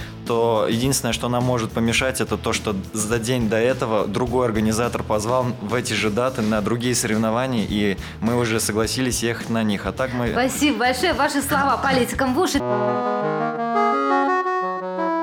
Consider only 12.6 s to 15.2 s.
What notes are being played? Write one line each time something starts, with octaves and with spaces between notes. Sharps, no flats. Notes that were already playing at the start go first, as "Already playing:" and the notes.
Already playing: B2
G#3
B3
G#3
D#3
A#3
A#3
G#4
C#4
F#4
F#4
F#4
F#3
F#3
E4